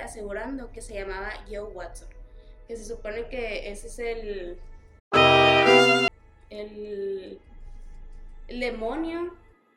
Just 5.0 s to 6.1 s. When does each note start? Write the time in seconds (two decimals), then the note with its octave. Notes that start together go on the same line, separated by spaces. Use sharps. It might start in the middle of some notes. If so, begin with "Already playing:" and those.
5.14 F1 E4 G4 A#4 D#5 D#6 E6
5.65 C3 B3 B4 F5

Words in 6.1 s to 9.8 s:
el, demonio